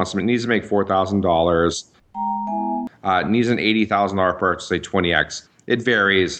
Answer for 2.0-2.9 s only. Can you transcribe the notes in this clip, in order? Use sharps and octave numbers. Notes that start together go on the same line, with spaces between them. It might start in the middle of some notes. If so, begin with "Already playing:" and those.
G#3 G5 A#5
B3 E4 E5 G#5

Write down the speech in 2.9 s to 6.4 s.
Uh, needs an eighty thousand dollar purchase, say twenty x. It varies.